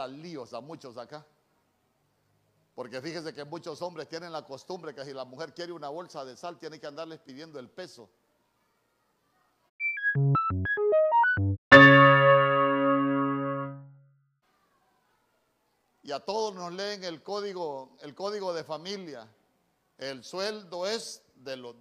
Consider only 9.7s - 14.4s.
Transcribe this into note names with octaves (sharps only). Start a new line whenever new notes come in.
D7
G#6
C#3
E6
F#2
G#6
G#4
D#5
A#5
F#6
G2
C#3 C#5 A6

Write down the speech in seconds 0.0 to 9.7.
a líos a muchos acá. Porque fíjese que muchos hombres tienen la costumbre que si la mujer quiere una bolsa de sal, tiene que andarles pidiendo el peso.